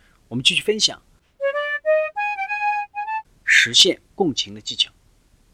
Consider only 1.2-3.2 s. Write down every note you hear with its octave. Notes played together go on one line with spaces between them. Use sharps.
C#5
D5
D#5
G#5
G5
G#5
G#5
A5